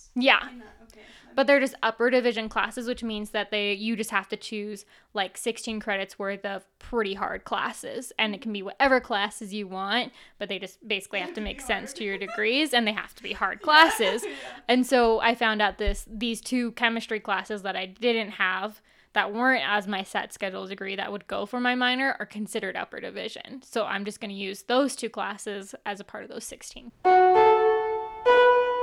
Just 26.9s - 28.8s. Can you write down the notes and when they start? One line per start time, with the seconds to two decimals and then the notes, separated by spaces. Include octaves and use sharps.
27.05 F#4
27.35 A4
28.26 B4